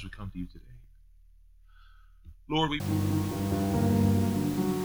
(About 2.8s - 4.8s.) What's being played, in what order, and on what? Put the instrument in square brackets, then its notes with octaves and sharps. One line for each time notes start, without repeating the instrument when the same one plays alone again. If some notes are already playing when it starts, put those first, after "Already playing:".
Already playing: [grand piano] G1
D#3
D#3
G2
G2
G1 A#3
G2
F#3
D3
F#3